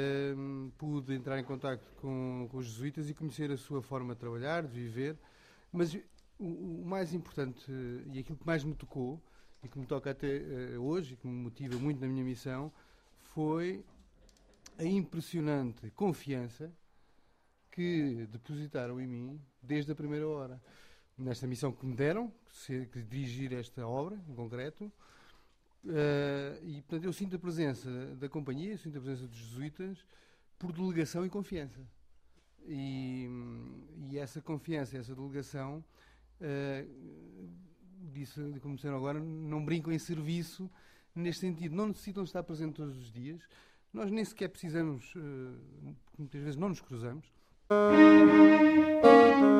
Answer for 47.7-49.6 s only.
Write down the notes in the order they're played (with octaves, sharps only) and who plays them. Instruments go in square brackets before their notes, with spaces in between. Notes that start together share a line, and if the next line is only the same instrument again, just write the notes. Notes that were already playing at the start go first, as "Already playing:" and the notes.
Already playing: [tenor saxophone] G#3
[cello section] D#4
D#4
[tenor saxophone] A#3 [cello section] C#4
[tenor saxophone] G#3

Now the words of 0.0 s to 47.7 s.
pude entrar em contato com, com os jesuítas e conhecer a sua forma de trabalhar, de viver, mas o, o mais importante e aquilo que mais me tocou e que me toca até uh, hoje e que me motiva muito na minha missão foi a impressionante confiança que depositaram em mim desde a primeira hora. Nesta missão que me deram, que dirigir esta obra em concreto, uh, e portanto eu sinto a presença da companhia, sinto a presença dos jesuítas por delegação e confiança. E, e essa confiança, essa delegação. Uh, disse, como disseram agora, não brincam em serviço neste sentido. Não necessitam estar presentes todos os dias. Nós nem sequer precisamos, eh, porque muitas vezes não nos cruzamos,